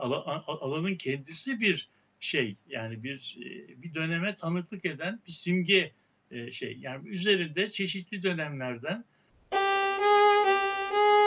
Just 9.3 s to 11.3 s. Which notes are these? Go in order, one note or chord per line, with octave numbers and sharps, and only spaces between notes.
G4
G#4
G4
G#4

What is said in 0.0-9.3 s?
Ala- a- alanın kendisi bir şey yani bir e, bir döneme tanıklık eden bir simge e, şey. Yani üzerinde çeşitli dönemlerden